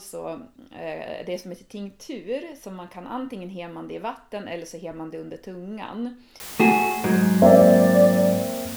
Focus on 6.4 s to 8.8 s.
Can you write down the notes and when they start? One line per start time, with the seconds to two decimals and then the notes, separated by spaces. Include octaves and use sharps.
6.60 A3 F#4 G#4
7.04 G#2 F#3 G#3
7.42 A#3 C4 D5 E5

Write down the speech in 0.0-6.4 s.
så, eh, det är som ett tinktur som man kan antingen hemma det i vatten eller så hemma det under tungan.